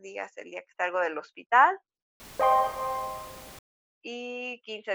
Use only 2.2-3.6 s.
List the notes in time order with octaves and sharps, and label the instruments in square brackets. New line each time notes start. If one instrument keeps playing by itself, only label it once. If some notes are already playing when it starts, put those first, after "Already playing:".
[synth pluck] C5 D#5 G5 C6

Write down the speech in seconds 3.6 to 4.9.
y 15